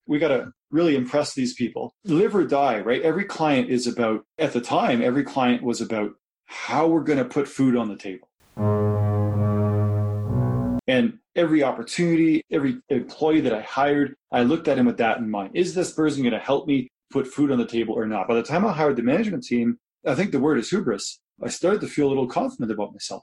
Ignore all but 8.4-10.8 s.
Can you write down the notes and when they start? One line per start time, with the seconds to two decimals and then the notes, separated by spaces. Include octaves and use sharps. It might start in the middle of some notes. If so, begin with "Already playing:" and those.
8.58 G#2
8.94 G#2
9.32 G#2
10.26 B1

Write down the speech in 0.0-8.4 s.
We got to really impress these people. Live or die, right? Every client is about, at the time, every client was about how we're going to put food on the table.